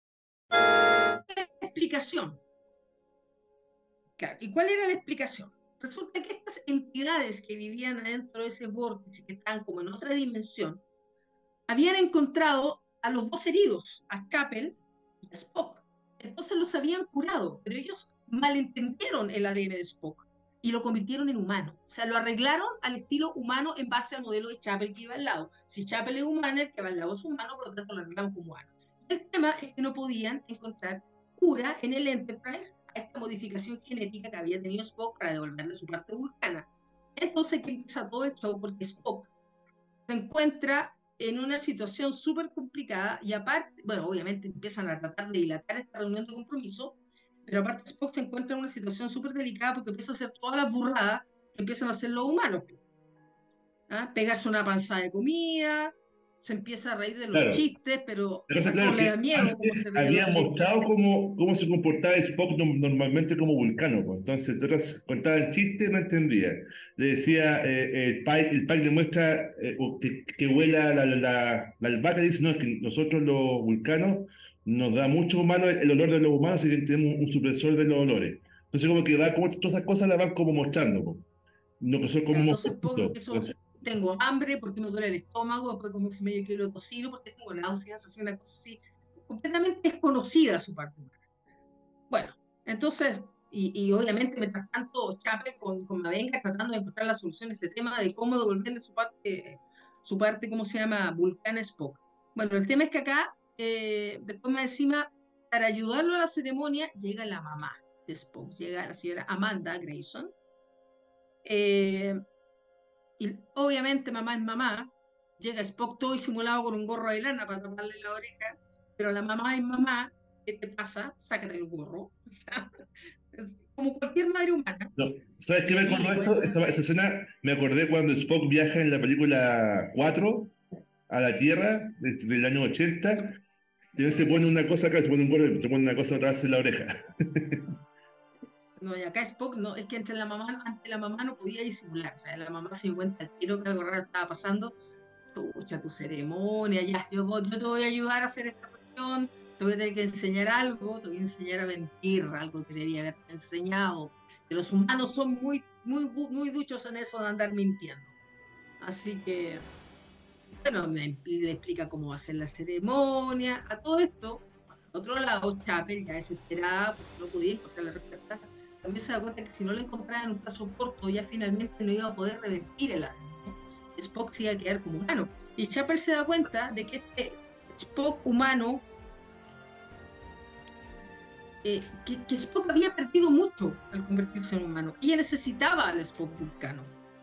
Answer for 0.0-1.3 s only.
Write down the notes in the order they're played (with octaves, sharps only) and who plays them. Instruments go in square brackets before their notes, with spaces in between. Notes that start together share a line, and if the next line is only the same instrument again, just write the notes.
[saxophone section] F#2 A2 G#3 A#3 G#4 F5